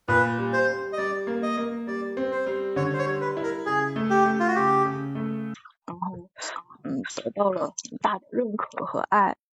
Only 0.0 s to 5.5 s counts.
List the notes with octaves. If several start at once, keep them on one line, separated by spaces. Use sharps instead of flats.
A#2 B4
G3
C5
G3
D#5
G3 D5
A#3
D#5
A#3
G3 D5
C4
C5
G3
D3 C#5
C5
C#5
G3
B4
E4
A#4
C#3 G#4
A3
G4
A3
F4
F#4
C#3 G4
C#3
A3